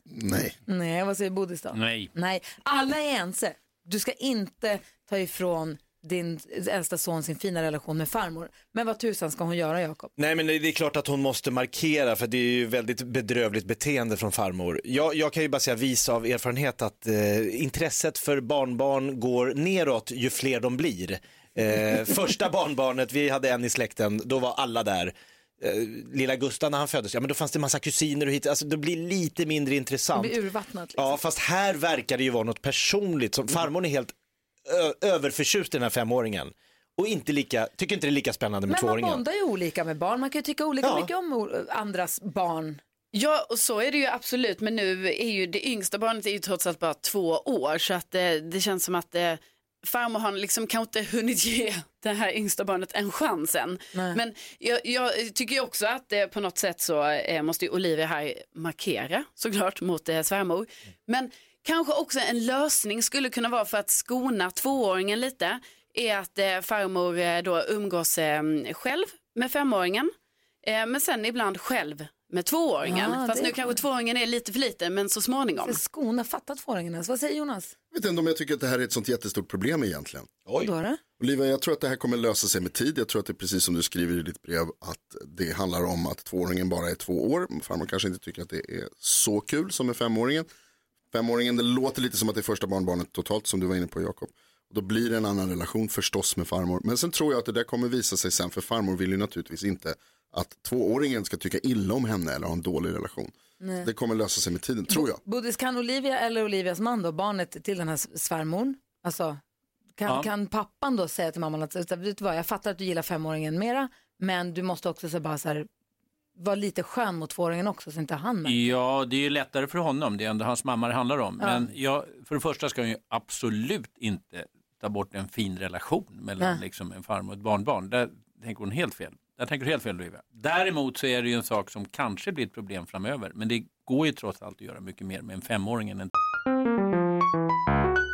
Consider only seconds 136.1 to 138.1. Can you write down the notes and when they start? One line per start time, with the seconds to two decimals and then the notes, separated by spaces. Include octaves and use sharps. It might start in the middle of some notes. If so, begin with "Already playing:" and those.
136.14 D#6
136.34 F6
136.46 C4
136.65 A#3
136.78 G3
136.93 F3
137.21 C#6
137.34 E3
137.49 B5
137.67 C#2
137.84 F#4
137.96 F#6